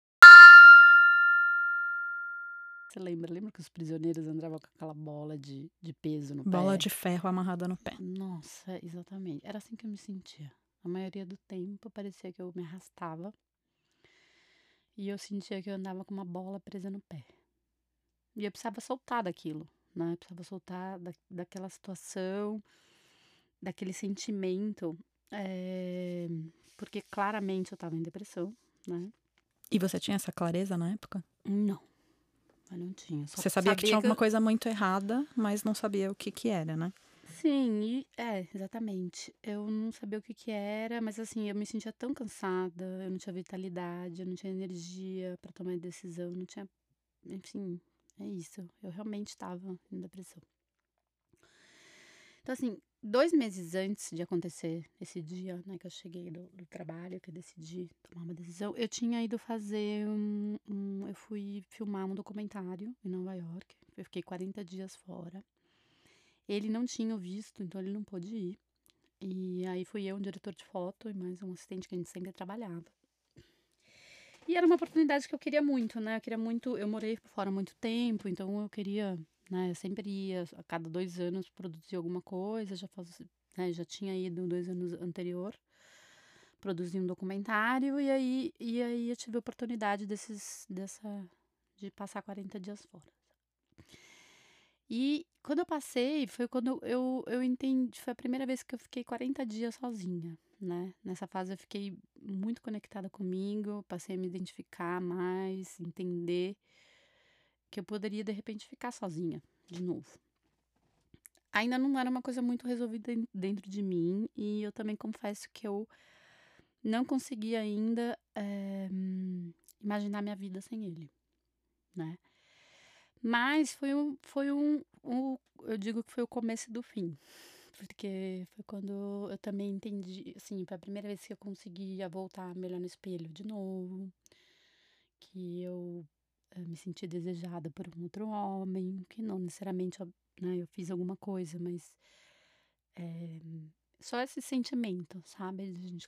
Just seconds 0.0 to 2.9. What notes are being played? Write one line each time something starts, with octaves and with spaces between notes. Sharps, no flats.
F6 A6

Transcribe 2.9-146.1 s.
você lembra, lembra que os prisioneiros andavam com aquela bola de, de peso no bola pé? Bola de ferro amarrada no pé. Nossa, exatamente. Era assim que eu me sentia. A maioria do tempo parecia que eu me arrastava e eu sentia que eu andava com uma bola presa no pé. E eu precisava soltar daquilo, né? Eu precisava soltar da, daquela situação, daquele sentimento, é, porque claramente eu estava em depressão, né? E você tinha essa clareza na época? Não. Eu não tinha. Só você sabia, sabia que tinha que... alguma coisa muito errada, mas não sabia o que que era, né? Sim, e, é, exatamente. Eu não sabia o que que era, mas assim, eu me sentia tão cansada, eu não tinha vitalidade, eu não tinha energia para tomar decisão, não tinha, enfim, é isso. Eu realmente estava em depressão. Então assim, dois meses antes de acontecer esse dia, né, que eu cheguei do, do, trabalho, que eu decidi tomar uma decisão, eu tinha ido fazer um, um, Eu fui filmar um documentário em Nova York. Eu fiquei 40 dias fora. Ele não tinha visto, então ele não pôde ir. E aí fui eu, um diretor de foto e mais um assistente que a gente sempre trabalhava. E era uma oportunidade que eu queria muito, né? Eu queria muito. Eu morei fora muito tempo, então eu queria né? Eu sempre ia, a cada dois anos, produzir alguma coisa. Já, faz, né? já tinha ido dois anos anterior produzir um documentário e aí, e aí eu tive a oportunidade desses, dessa, de passar 40 dias fora. E quando eu passei, foi quando eu, eu entendi, foi a primeira vez que eu fiquei 40 dias sozinha, né? Nessa fase eu fiquei muito conectada comigo, passei a me identificar mais, entender que eu poderia de repente ficar sozinha de novo. Ainda não era uma coisa muito resolvida dentro de mim e eu também confesso que eu não conseguia ainda é, imaginar minha vida sem ele, né? Mas foi um, foi um, um, eu digo que foi o começo do fim, porque foi quando eu também entendi, assim, foi a primeira vez que eu conseguia voltar melhor no espelho de novo, que eu me senti desejada por um outro homem, que não necessariamente né, eu fiz alguma coisa, mas é, só esse sentimento, sabe? De a gente